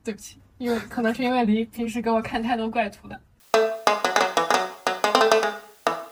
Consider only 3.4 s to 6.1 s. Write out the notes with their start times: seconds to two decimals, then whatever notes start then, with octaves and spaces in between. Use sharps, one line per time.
3.54 A3
3.87 G#3
4.04 F#3
4.16 G#3
4.21 F#3
4.37 E3
4.50 G#3
4.54 F#3
4.87 F#3
5.04 G#3
5.15 C4
5.21 A3
5.32 A3
5.43 G#3
5.87 E3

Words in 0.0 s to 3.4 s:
对不起，因为可能是因为离平时给我看太多怪图了。